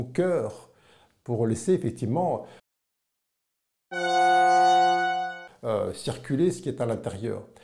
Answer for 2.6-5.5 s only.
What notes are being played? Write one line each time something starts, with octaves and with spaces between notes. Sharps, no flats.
F3 F#5